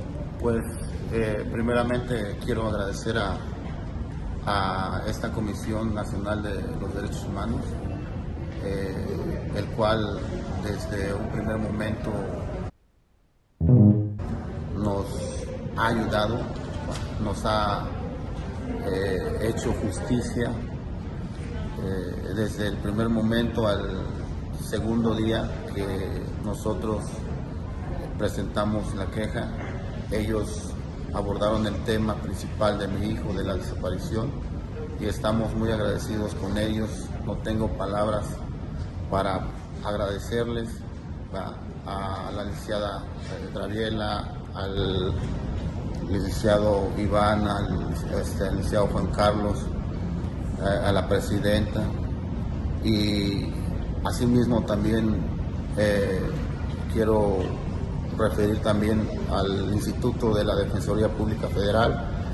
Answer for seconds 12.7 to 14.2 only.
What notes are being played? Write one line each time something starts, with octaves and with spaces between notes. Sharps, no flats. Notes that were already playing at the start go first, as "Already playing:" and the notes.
E2
B2
G#2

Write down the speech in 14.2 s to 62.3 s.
nos ha ayudado, nos ha eh, hecho justicia eh, desde el primer momento al segundo día que nosotros presentamos la queja. Ellos abordaron el tema principal de mi hijo, de la desaparición y estamos muy agradecidos con ellos. No tengo palabras para agradecerles a, la licenciada Traviela, al licenciado Iván, al, este, licenciado Juan Carlos, a, la presidenta y asimismo también eh, quiero referir también al Instituto de la Defensoría Pública Federal